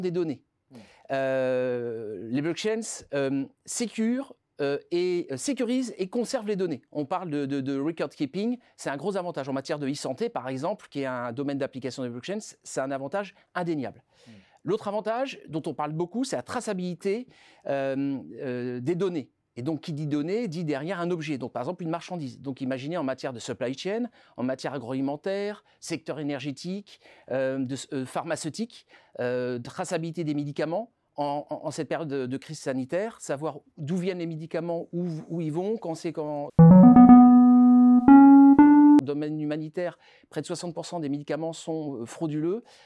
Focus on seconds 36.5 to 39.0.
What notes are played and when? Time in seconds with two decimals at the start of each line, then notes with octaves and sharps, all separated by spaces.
36.59 E3
36.71 F#3
36.83 B3
36.96 B3
37.09 B3
38.08 C#4
38.59 D4